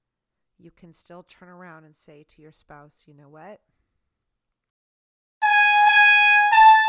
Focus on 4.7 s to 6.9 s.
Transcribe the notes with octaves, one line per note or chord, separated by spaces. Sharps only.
G#5
G#5
A5